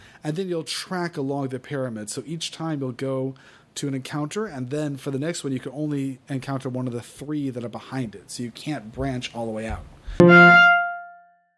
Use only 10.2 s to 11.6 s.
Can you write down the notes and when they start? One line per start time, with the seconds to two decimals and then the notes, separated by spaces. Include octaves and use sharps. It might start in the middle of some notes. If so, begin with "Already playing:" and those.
Already playing: F3
10.29 F5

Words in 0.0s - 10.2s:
and then you'll track along the pyramid. So each time you'll go to an encounter, and then for the next one, you can only encounter one of the three that are behind it. So you can't branch all the way out.